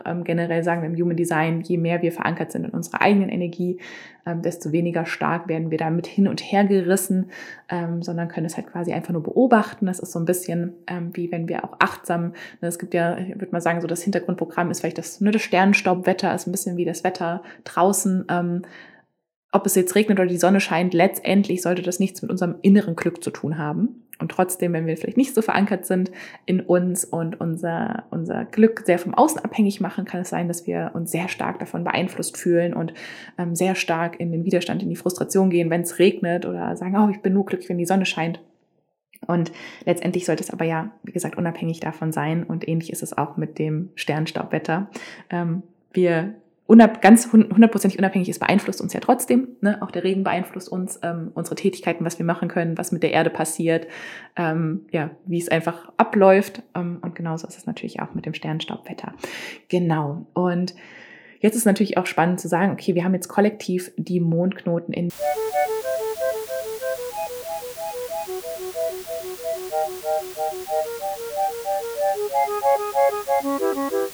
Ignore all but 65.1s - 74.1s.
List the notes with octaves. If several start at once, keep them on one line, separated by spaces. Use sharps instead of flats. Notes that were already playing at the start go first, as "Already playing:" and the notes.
D5 F#5
A4
D5 F#5
A4
C5 E5
A4
C5 E5
A4
C5 E5
A4
C5 E5
B4
E5 G#5
B4
E5 G#5
B4
E5 G#5
B4
E5 G#5
F#4
B4 E5
F#4
B4 E5
F#4
B4 E5
F#4
B4 E5
F#4
A#4 D#5 G5
F#4
A#4 D#5 G5
F#4
A#4 D#5 G5
F#4
A#4 D#5 G5
A#4
D5 G5
A#4
D5 G5
A#4
D5 G5
A#4
D5 G5
G#4
C#5 F5 G#5
G#4
C#5 F5 G#5
G#4
C#5 F5 G#5
G#4
C#5 F5 G#5
C#4
E4 G4 B4
C#4
E4 G4 B4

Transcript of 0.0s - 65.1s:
Ähm, generell sagen wir im Human Design, je mehr wir verankert sind in unserer eigenen Energie, ähm, desto weniger stark werden wir damit hin und her gerissen, ähm, sondern können es halt quasi einfach nur beobachten. Das ist so ein bisschen ähm, wie wenn wir auch achtsam, ne, es gibt ja, ich würde mal sagen, so das Hintergrundprogramm ist vielleicht das, nur das Sternenstaubwetter, ist ein bisschen wie das Wetter draußen. Ob es jetzt regnet oder die Sonne scheint, letztendlich sollte das nichts mit unserem inneren Glück zu tun haben. Und trotzdem, wenn wir vielleicht nicht so verankert sind in uns und unser, unser Glück sehr vom Außen abhängig machen, kann es sein, dass wir uns sehr stark davon beeinflusst fühlen und ähm, sehr stark in den Widerstand, in die Frustration gehen, wenn es regnet oder sagen, oh, ich bin nur glücklich, wenn die Sonne scheint. Und letztendlich sollte es aber ja, wie gesagt, unabhängig davon sein. Und ähnlich ist es auch mit dem Sternstaubwetter. Ähm, wir unab ganz hundertprozentig unabhängig ist, beeinflusst uns ja trotzdem. Ne? Auch der Regen beeinflusst uns, ähm, unsere Tätigkeiten, was wir machen können, was mit der Erde passiert, ähm, ja, wie es einfach abläuft. Ähm, und genauso ist es natürlich auch mit dem Sternstaubwetter. Genau. Und Jetzt ist natürlich auch spannend zu sagen, okay, wir haben jetzt kollektiv die Mondknoten in